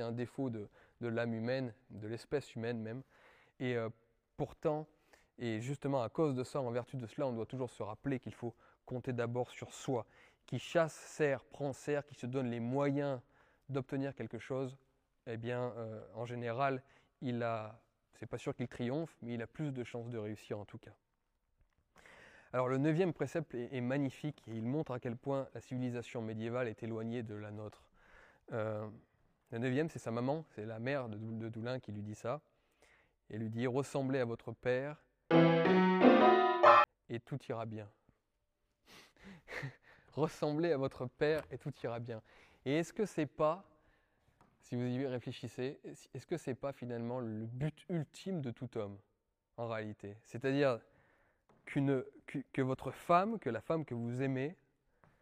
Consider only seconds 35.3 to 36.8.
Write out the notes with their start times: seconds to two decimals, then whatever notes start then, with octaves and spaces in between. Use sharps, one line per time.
35.31 E3 C4 E4
35.65 F#3
36.01 A3 B3 C4 D4 F4
36.20 F4 F#4 D#5 B5
36.63 D5 D#5 G#5 C6 D6 E6